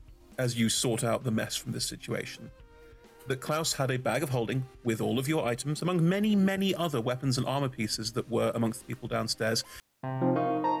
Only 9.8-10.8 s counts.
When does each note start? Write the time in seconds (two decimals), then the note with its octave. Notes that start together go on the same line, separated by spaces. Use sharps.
10.03 C3
10.21 F3 C4 D#4
10.36 D#4 A#4 F5 C#6
10.64 C5 A5 A#5